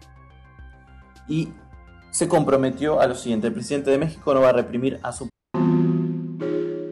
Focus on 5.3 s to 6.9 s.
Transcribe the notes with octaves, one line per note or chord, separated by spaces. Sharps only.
E3 G3 B3 C4 F4 F#4
D#4 F4 G#4 C#5